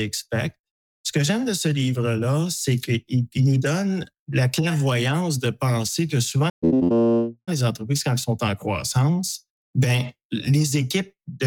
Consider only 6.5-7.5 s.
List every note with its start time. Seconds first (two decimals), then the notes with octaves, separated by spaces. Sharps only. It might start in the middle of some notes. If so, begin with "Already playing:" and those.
6.63 E2
6.72 C3
6.81 F2
6.91 A#2